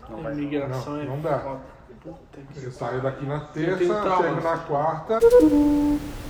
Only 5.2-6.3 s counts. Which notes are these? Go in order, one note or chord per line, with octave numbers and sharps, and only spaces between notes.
A#4
B4
D#4
D4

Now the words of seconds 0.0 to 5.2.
A imigração Não, é não dá. foda. Puta que. Eu saio daqui na terça, tenho chego na quarta.